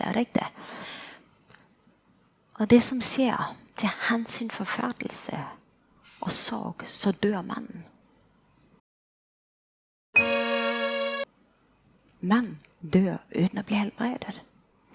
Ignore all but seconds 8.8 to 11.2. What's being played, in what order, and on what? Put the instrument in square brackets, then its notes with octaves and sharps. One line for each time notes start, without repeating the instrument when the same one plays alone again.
[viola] A#3 [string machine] C#5 [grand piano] D#7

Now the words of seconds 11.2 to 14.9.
Mann dør uten å bli helbredet.